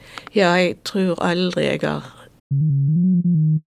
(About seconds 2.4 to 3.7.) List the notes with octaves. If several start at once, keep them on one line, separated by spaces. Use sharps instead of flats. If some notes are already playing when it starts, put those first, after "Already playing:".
C#3
D#3
C#3
D#3
F3
F#3
F3
F3
D#3